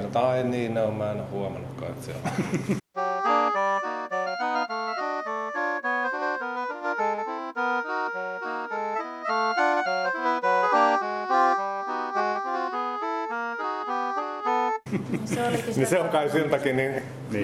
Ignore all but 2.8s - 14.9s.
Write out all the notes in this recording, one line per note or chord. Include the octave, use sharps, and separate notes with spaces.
F#3 G4
A#3 D4 G#4
G3 D5
A#3 D#4 F#4
F#3 D5
F5
B3 D#4 F#5
F5
A3 F5
E5
D4 F#4 D#5
A3 D5
D4 F4 C#5
B3 C#5
C5
D4 F#4
C5
B3 A#4
B4
D4 F4 A#4
A#4
G#3 A4
A4
C4 E4
B3 A#4
D#4 F#4
F#3
A#3 D#4 F#4
G#3 A4
E5
B3 E4 D#5
E5
A3 F5
D4 F4 F#5
F#5
F#3 F5
C5
B3 E4
B4
F#3 B4
G#4
A#3 D4 G4
G#3 F#4
C4 F4 G4
G3
B3 D#4 F#4
G#3 F#4
G4
C4 F4
F#4
B3 G#4
E4 A4
A#3 A#4
D#4 F#4 G#4
B3 G4
D4 F#4 G#4
B3 A4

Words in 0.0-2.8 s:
niin että ai niin, ne on, mä en ole huomannutkaan, että siellä on.